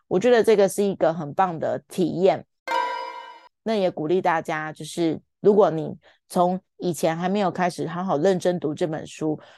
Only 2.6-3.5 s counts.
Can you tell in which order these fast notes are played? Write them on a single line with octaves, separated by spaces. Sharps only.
C5 A#4 B5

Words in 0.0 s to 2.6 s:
我觉得这个是一个很棒的体验。